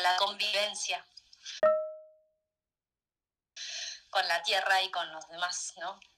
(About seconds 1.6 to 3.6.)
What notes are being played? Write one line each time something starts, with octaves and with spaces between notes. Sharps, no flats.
D#5 E6